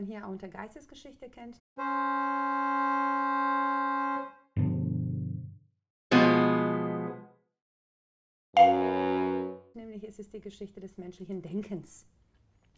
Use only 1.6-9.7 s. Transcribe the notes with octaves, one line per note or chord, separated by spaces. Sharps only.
C#4 C5
G2 B2 D3 F3
B2 F3 G#3 B3
F#2 B4 F5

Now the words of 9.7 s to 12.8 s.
nämlich es ist die Geschichte des menschlichen Denkens.